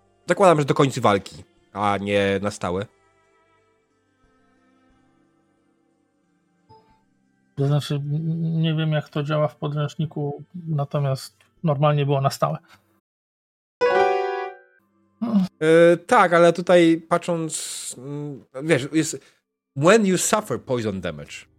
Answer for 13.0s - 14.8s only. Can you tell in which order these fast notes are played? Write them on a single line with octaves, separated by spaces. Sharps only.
B4 C#5 F#4 G4 G5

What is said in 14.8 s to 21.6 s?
Yy, tak, ale tutaj patrząc, yy, wiesz, jest when you suffer poison damage,